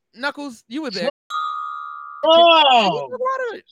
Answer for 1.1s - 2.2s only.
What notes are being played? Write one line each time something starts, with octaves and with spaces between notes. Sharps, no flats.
D6 D#6 F6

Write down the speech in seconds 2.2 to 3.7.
Can, can we talk about it?